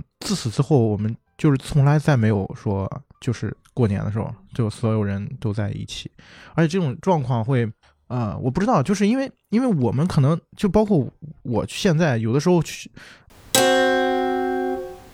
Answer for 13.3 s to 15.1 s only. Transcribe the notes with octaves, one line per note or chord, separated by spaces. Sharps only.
C4 F#4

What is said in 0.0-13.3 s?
自此之后我们就是从来再没有说就是过年的时候就所有人都在一起，而且这种状况会。啊、我不知道，就是因为因为我们可能就包括我现在有的时候去，